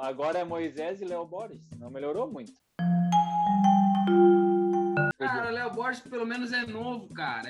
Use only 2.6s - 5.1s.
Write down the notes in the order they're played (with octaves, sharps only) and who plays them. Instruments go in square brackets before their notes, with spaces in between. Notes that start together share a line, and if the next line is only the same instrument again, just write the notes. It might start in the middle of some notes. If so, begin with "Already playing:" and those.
[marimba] F3
G#5
G3
G5
G5
F4
G5
D3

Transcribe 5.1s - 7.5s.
Cara, o Léo Borges pelo menos é novo, cara.